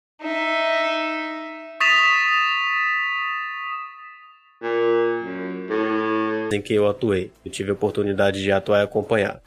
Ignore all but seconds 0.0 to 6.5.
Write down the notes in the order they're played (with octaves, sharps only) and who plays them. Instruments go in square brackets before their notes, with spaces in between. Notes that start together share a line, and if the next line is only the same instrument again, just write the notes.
[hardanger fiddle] D#4 E5
[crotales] C#6 D#6 A6 B6 E7 F7
[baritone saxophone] A#2
F#2
A2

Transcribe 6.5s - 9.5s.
em que eu atuei. Eu tive a oportunidade de atuar e acompanhar.